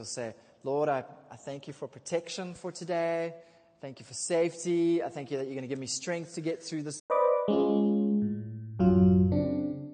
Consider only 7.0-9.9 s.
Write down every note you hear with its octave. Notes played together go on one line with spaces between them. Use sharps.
B4 C5 D5 D#5 B5 D6
G#3 C#4 F4
A2
A1 F#2 F#3 F4
C#3 C4 D4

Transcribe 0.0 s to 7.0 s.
say, Lord, I, I thank you for protection for today. Thank you for safety. I thank you that you're going to give me strength to get through this